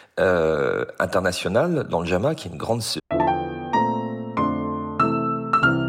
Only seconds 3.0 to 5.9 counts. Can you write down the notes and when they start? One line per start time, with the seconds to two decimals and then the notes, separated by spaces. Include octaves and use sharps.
3.11 E2 D3 F3 E5
3.20 A5
3.27 G5
3.73 A#2 A3 C4 A#5
4.37 F2 D3 A3 D4 C6
4.99 C3 E3 A3 E6
5.53 E6
5.62 C2 C3 E3 F6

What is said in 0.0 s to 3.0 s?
euh, internationale dans le JAMA, qui est une grande